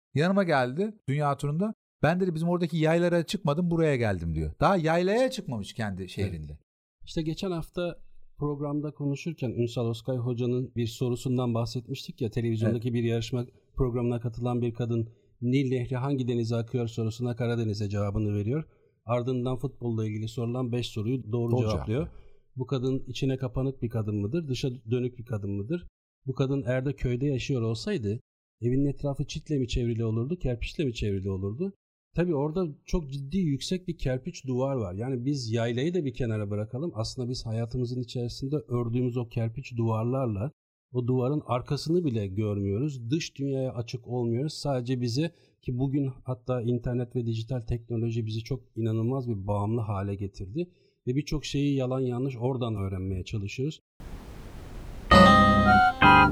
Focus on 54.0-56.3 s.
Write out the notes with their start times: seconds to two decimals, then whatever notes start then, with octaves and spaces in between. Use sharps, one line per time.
55.11 C2 G2 F3 F#3 G#3 B4 D#5
55.26 C4
55.65 F#5 F6
56.02 D2 G2 G#4 C5 G5 B5 F6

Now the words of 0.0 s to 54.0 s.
Yanıma geldi dünya turunda. Ben dedi bizim oradaki yaylara çıkmadım buraya geldim diyor. Daha yaylaya çıkmamış kendi şehrinde. İşte geçen hafta programda konuşurken Ünsal Oskay Hoca'nın bir sorusundan bahsetmiştik ya televizyondaki bir yarışma programına katılan bir kadın Nil Nehri hangi denize akıyor sorusuna Karadeniz'e cevabını veriyor. Ardından futbolla ilgili sorulan 5 soruyu doğru, Doğru cevaplıyor. Bu kadın içine kapanık bir kadın mıdır? Dışa dönük bir kadın mıdır? Bu kadın eğer de köyde yaşıyor olsaydı evinin etrafı çitle mi çevrili olurdu, kerpiçle mi çevrili olurdu? Tabii orada çok ciddi yüksek bir kerpiç duvar var. Yani biz yaylayı da bir kenara bırakalım. Aslında biz hayatımızın içerisinde ördüğümüz o kerpiç duvarlarla o duvarın arkasını bile görmüyoruz. Dış dünyaya açık olmuyoruz. Sadece bize ki bugün hatta internet ve dijital teknoloji bizi çok inanılmaz bir bağımlı hale getirdi. Ve birçok şeyi yalan yanlış oradan öğrenmeye çalışıyoruz.